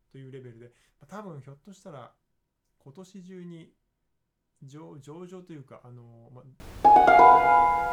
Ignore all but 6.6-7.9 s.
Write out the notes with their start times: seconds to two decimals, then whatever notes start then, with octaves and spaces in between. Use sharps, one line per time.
6.84 G#5
6.96 F#5
7.07 F5
7.19 B4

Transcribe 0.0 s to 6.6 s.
というレベルで、まあ多分ひょっとしたら今年中に上上場というか、あのまあ、